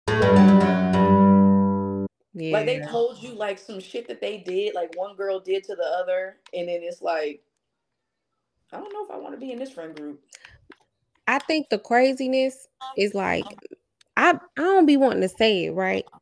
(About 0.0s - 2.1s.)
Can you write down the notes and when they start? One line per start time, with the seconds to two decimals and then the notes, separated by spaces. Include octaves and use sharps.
0.08 A2 A3
0.22 G2 G3
0.36 F#3
0.48 G3
0.60 F#2 F#3
0.93 G2 G3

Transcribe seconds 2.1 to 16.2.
Yeah. Like they told you like some shit that they did, like one girl did to the other, and then it's like, I don't know if I want to be in this friend group. I think the craziness is like I I don't be wanting to say it, right?